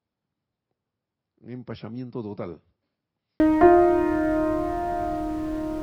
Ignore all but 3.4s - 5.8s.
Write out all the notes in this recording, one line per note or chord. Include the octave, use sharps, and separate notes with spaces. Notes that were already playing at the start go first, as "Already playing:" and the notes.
Already playing: D#4
F4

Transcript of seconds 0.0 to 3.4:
Un empachamiento total.